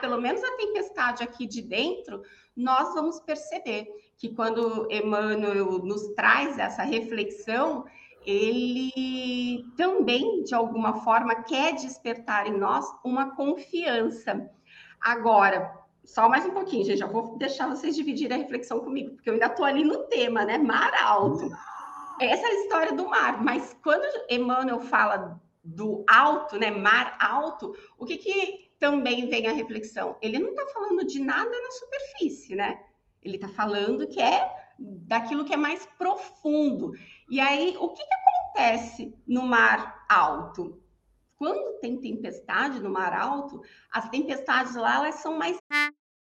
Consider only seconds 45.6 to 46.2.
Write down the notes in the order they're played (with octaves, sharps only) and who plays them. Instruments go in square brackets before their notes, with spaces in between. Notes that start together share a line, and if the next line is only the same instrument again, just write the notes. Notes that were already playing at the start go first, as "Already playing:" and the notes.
[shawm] D4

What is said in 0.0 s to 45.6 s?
pelo menos a tempestade aqui de dentro, nós vamos perceber que quando Emmanuel nos traz essa reflexão, ele também, de alguma forma, quer despertar em nós uma confiança. Agora, só mais um pouquinho, gente. Já vou deixar vocês dividirem a reflexão comigo, porque eu ainda estou ali no tema, né? Mar alto. Essa é a história do mar. Mas quando Emmanuel fala do alto, né? Mar alto, o que, que também vem a reflexão? Ele não está falando de nada na superfície, né? Ele está falando que é daquilo que é mais profundo. E aí, o que, que acontece no mar alto? Quando tem tempestade no mar alto, as tempestades lá elas são mais